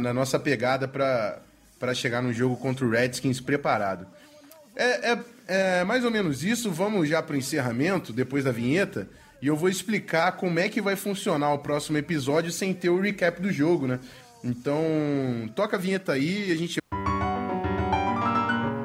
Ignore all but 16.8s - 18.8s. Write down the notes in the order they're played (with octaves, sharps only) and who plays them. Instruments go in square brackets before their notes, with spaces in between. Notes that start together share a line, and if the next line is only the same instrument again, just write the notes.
[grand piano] G2 B5
G2 C#6
G2 F#5
B3
F#3
G2
G2 F#5
G2 G5
A#2 B5
D6
A#3 E6
A#3 E6
A#2 F#6
C#3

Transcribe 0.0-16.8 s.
na nossa pegada para chegar no jogo contra o Redskins preparado. É, é, é mais ou menos isso. Vamos já para o encerramento, depois da vinheta, e eu vou explicar como é que vai funcionar o próximo episódio sem ter o recap do jogo, né? Então, toca a vinheta aí e a gente